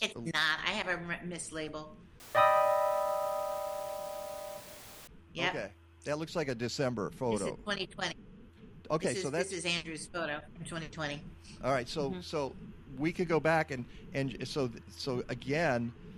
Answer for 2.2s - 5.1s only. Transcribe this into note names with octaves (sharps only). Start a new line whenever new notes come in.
D5 D#5 G5 B5 D#6 E6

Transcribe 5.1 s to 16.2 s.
Yep. Okay, that looks like a December This is photo. 2020. Okay, this is, so that's this is Andrew's photo from 2020. all right. So so we could go back and and so so again,